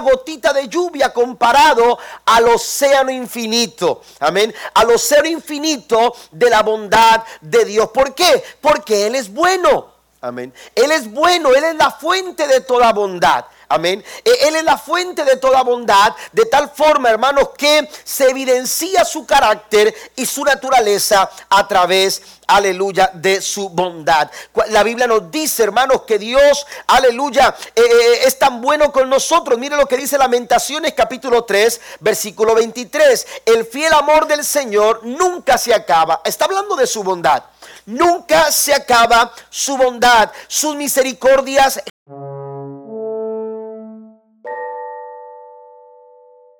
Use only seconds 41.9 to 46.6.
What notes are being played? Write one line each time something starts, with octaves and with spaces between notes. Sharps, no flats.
C#3
A3
B4 D5 A5 A#6